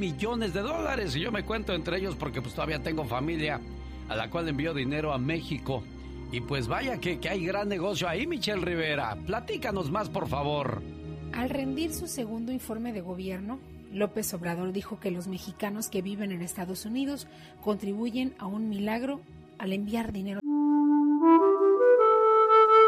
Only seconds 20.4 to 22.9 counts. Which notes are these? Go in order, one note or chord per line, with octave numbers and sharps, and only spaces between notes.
D4
E4
G4
G4
B4
A4